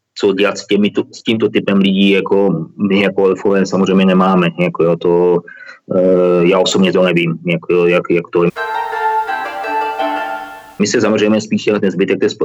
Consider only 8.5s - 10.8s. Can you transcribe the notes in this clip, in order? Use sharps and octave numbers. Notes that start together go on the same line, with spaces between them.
A#3 F4 A4 E5 G5
G5 A#5
A3 D4 A4 F5 A5
C4 E4 G4 E5 G5
D5 F5
D4 A4 E5 G5
D5 F5
A3 D4 F4 E5 G5
F5 A5